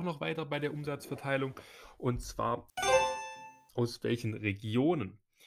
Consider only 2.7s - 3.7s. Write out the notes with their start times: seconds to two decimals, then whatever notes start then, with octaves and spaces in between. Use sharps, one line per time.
2.78 F#5
2.83 G4
2.88 C5
2.93 A5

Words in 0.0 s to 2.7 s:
noch weiter bei der Umsatzverteilung und zwar